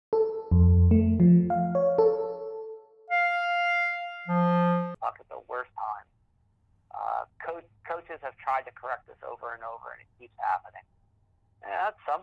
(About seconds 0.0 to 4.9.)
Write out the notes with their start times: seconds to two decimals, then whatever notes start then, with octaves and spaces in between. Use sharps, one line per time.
0.13 A4
0.51 F2
0.91 A3
1.20 F3
1.50 F5
1.75 C#5
1.98 A4
3.10 F5
4.28 F3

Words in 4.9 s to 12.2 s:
puck at the worst time. Uh, coach, coaches have tried to correct this over and over, and it keeps happening. And at some